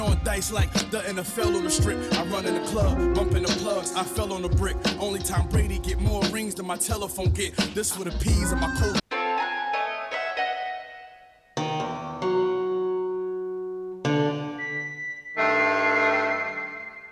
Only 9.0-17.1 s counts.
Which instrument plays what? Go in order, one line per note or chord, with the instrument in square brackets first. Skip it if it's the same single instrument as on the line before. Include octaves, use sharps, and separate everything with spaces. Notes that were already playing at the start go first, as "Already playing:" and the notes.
[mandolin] C4 F4 A4 C#5
G#5 A#5 F#6
A3 C#5 D#5
C#5 D#5 E5 F#5
D#5 F#5 F#6
[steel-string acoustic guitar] D#3
E2
F#3
D3
[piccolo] B6
[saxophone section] G2 D#3 A3 [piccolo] C7